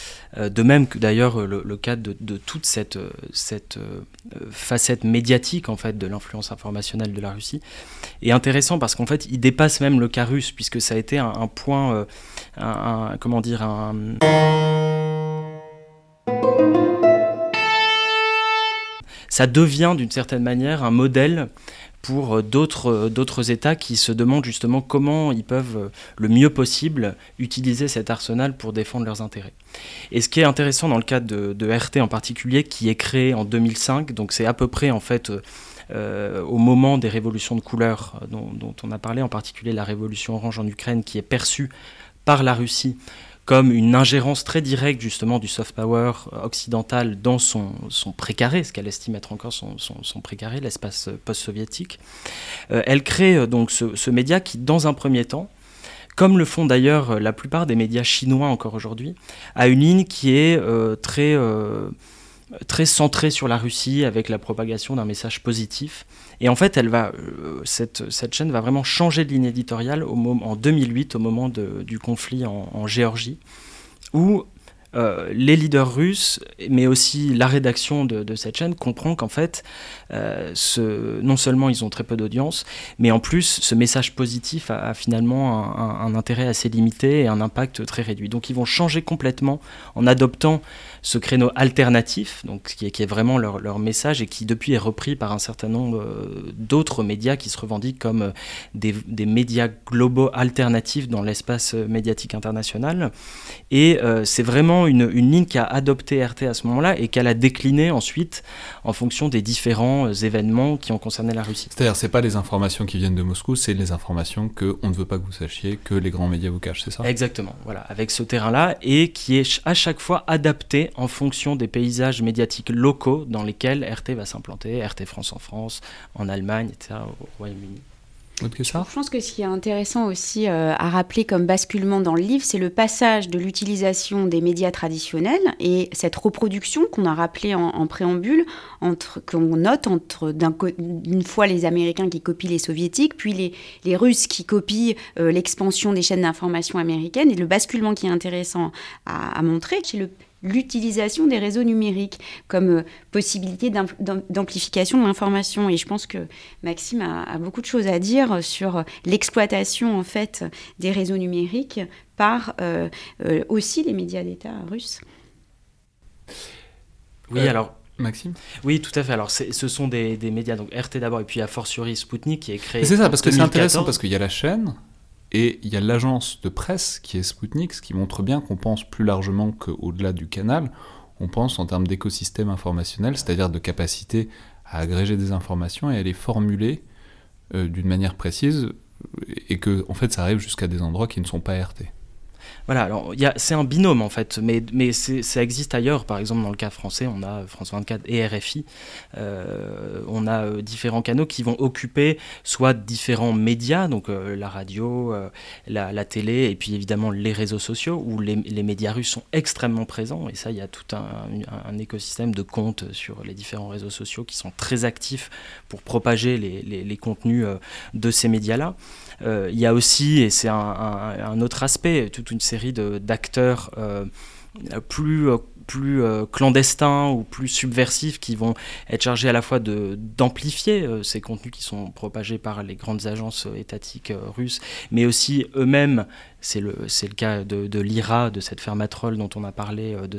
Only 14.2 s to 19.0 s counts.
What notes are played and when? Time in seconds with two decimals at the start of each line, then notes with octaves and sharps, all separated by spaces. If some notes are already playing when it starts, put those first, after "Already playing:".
14.22 D#3
16.27 B3
16.43 C5
16.58 D#4
16.74 F4
17.03 E5
17.54 A4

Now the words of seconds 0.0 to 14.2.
euh, de même que d'ailleurs le, cas de, toute cette, cette euh, facette médiatique en fait de l'influence informationnelle de la Russie est intéressant parce qu'en fait il dépasse même le cas russe puisque ça a été un, point, comment dire,